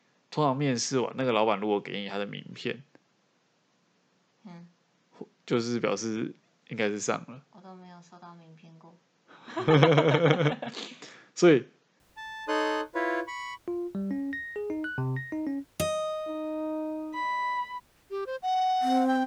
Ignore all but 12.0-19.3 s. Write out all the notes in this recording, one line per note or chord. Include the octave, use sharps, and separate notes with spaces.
A5
D#4 A4 C#5 C6 D#6 F#6
E4 F4 B4 C#5
B5 C#6
F4
G3
C#4
A#6
G#4
D#4
F#6
C3
A#6
D#4
C#4
D#5
D#4
B5
G4
C5
F#5
C4
G5